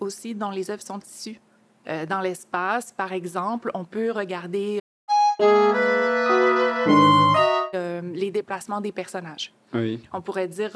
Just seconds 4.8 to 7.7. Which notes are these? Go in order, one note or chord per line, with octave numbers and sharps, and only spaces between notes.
G#5
G#3 A#3 G#4 E5 A5
B4
F#4 D#6
G#2 D3 D#3 C#4 C6
F#4 D#5 E5 A#5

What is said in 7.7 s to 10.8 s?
euh, les déplacements des personnages. On pourrait dire,